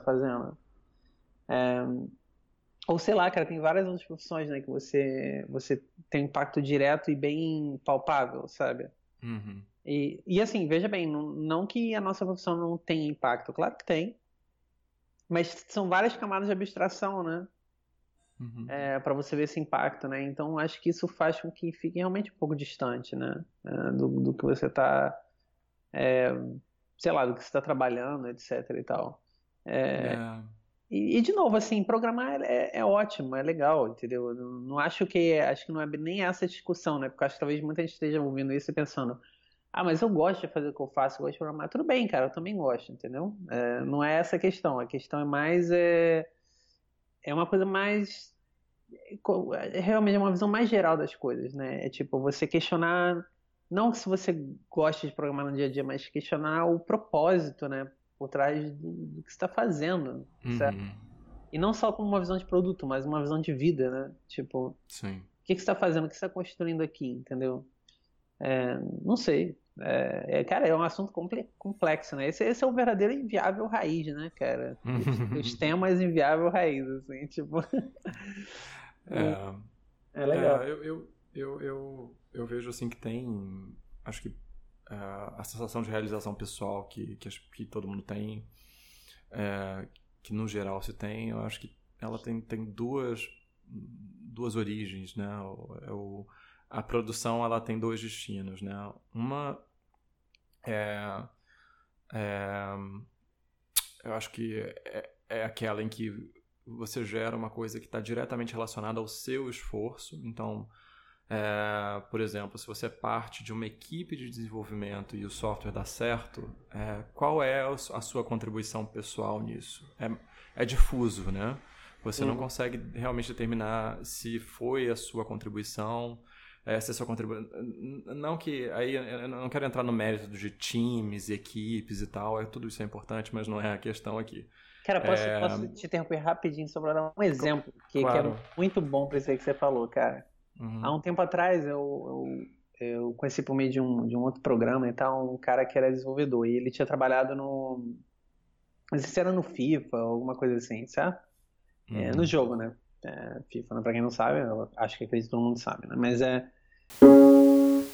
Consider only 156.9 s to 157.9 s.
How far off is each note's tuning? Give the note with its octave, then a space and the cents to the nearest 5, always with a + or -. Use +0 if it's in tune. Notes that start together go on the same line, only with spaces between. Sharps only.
C#4 +0 G#4 -15